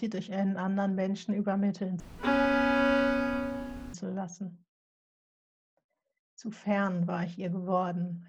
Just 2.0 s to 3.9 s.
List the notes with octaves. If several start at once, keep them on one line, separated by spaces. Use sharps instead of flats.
B3 C#4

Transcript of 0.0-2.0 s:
sie durch einen anderen Menschen übermitteln